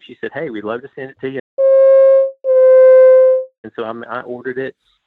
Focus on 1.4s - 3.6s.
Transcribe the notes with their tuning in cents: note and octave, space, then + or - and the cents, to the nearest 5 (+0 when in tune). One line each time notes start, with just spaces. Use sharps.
C5 +45
C5 -20